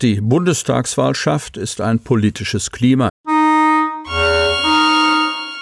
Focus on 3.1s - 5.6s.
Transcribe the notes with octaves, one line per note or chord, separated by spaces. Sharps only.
D#4
E2 C#6 F6
D#4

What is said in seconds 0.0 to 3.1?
die Bundestagswahl schafft, ist ein politisches Klima